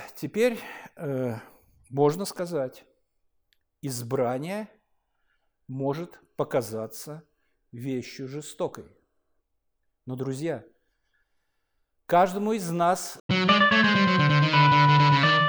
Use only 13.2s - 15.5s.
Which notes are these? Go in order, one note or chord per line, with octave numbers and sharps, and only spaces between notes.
F#3
G#3 D5
D5
A3 C#5
G#3 C5
G3
F#3
D3
D3
D#3
D3 B4
D3
D3
D3
C#3
D#3 D5